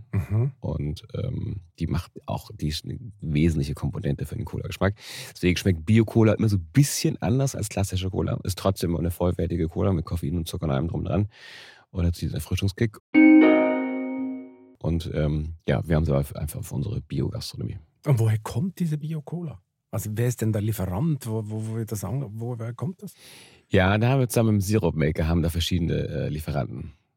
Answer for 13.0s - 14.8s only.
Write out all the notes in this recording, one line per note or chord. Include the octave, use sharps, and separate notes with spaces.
C4 D#4 C#7
F#4 A#4 D#5